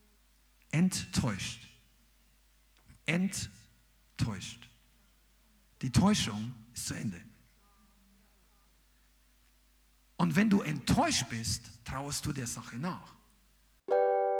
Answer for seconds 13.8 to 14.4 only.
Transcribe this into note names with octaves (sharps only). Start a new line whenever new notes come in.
G4 B4 D5 G5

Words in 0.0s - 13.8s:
Enttäuscht. Enttäuscht. Die Täuschung ist zu Ende. Und wenn du enttäuscht bist, trauerst du der Sache nach.